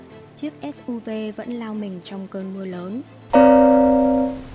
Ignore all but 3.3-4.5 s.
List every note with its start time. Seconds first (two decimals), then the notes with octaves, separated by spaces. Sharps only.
3.33 C4 B4 C#5 D5 F5 A#5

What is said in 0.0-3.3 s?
Chiếc SUV vẫn lao mình trong cơn mưa lớn.